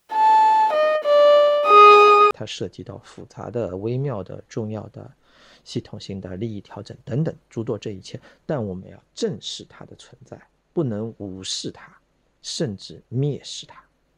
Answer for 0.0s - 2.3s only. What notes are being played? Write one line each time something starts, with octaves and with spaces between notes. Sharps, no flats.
A5
D#5
D5
G#4 D#6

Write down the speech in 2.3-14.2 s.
它涉及到复杂的、微妙的、重要的、系统性的利益调整等等诸多这一切。但我们要正视它的存在，不能无视它，甚至蔑视它。